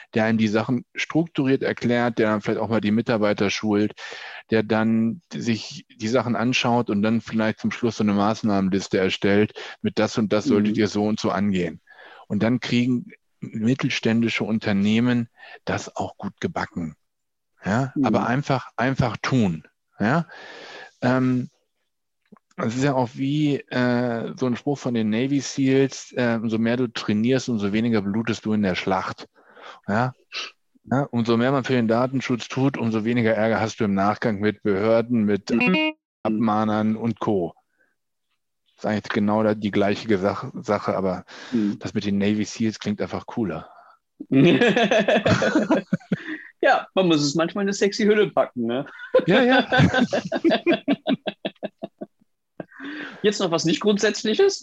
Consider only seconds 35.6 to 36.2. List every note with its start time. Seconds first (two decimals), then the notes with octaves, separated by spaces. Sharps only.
35.61 B3
35.67 F#3
35.74 D#4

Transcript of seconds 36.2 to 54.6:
Abmahnern und Co. Das ist eigentlich genau die gleiche Sache, aber mhm. das mit den Navy SEALs klingt einfach cooler. Ja, man muss es manchmal in eine sexy Hülle packen, ne? Ja, ja. Jetzt noch was nicht Grundsätzliches?